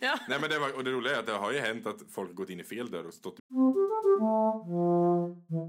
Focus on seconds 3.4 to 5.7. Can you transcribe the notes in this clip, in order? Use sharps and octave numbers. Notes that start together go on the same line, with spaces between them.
C4
G4
A4
G4
A3
F3
E3